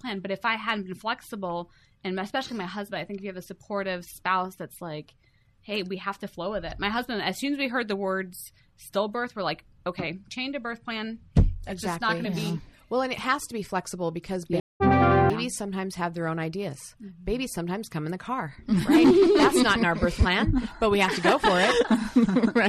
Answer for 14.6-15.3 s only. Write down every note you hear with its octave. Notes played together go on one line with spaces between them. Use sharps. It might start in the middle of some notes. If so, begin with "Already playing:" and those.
F2 C3 G3 B3 G4
G4
F4
G4